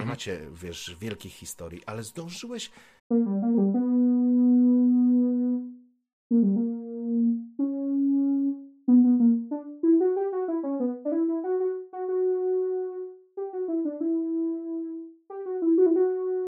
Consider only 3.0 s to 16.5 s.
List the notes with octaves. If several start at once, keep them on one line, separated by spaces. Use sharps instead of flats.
A#3
G3
A#3
A#3
G3
B3
A#3
G3
A#3
C#4
B3
B3
A#3
D4
E4
F#4
G4
F#4
E4
C#4
B3
D4
E4
E4
F#4
F#4
F#4
F#4
G4
F#4
E4
D4
E4
G4
F#4
E4
F#4
E4
F#4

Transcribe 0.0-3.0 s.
nie macie, wiesz, wielkich historii, ale zdążyłeś...